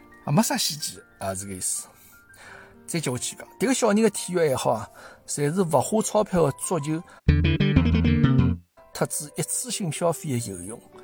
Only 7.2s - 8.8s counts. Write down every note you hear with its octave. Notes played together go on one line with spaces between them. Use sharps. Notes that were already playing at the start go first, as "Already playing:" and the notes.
E2 D3
D3 E3
D3 G3
E2 C4
A#3
E2 A3
D3 A#3
C3
F2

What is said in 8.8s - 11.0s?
特指一次性消费个游泳